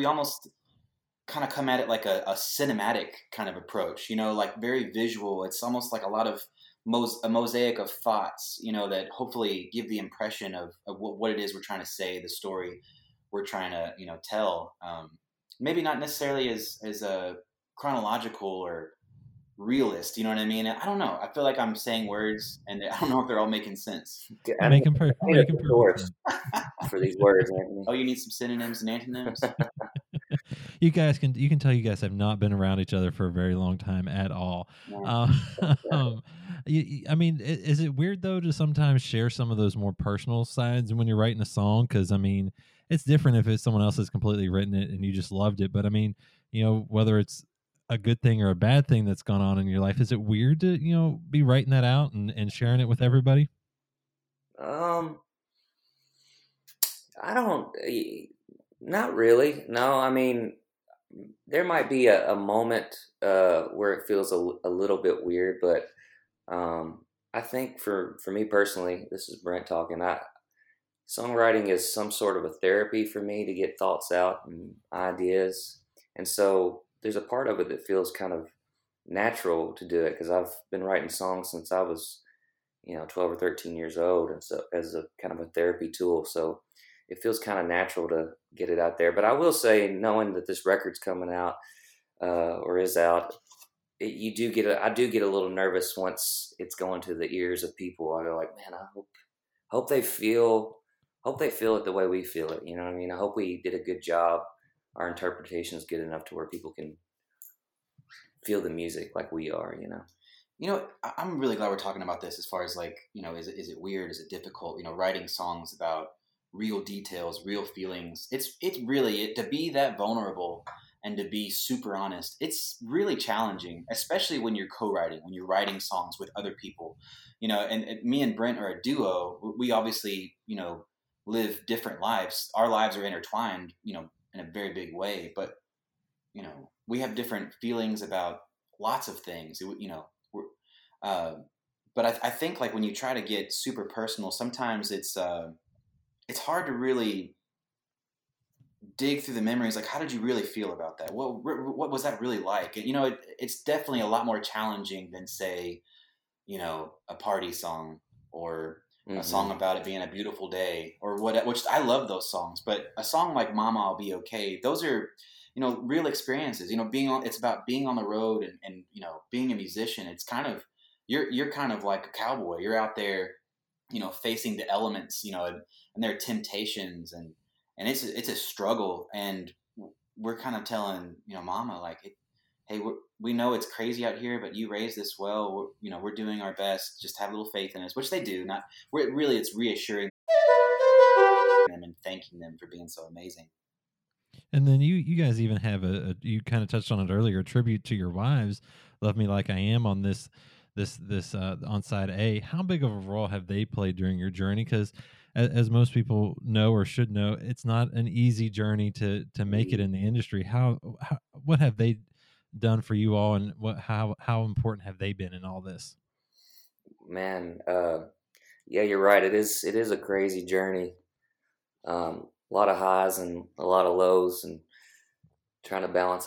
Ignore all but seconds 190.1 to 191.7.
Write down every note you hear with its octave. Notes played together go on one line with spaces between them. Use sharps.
E5
D5
B4
C5
B4
G4
B4
B4